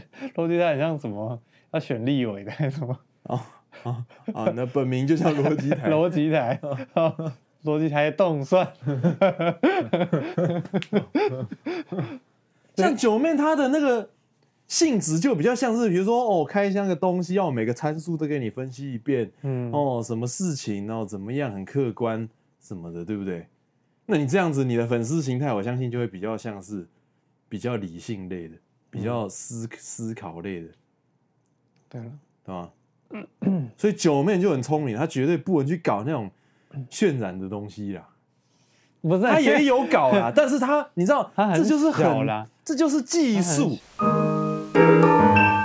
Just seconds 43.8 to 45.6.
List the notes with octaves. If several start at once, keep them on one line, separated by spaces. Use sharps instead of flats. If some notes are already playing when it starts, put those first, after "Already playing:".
D#3 G#3 D#6
E3 D4 G#4 A#4 B4
A#4 A5 D6
G#2
G6 E7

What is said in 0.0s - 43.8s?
逻辑台很像什么要选立委的什么。哦哦哦，那本名就叫逻辑台， 逻辑台。逻辑台动算，像九妹她的那个性质就比较像是，比如说哦，开箱个东西，要每个参数都给你分析一遍，嗯，哦，什么事情，然后怎么样，很客观什么的，对不对？那你这样子，你的粉丝形态，我相信就会比较像是比较理性类的，比较思思考类的，对了，对吧？所以九妹就很聪明，她绝对不能去搞那种。渲染的东西啦，不是他也有搞啦， 但是她你知道，这就是很，这就是技术。